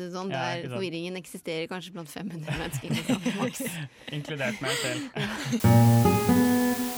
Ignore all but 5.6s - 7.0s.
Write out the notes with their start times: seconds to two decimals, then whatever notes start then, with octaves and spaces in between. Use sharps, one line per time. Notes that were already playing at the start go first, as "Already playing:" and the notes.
5.64 A#2
6.05 G#4
6.29 B3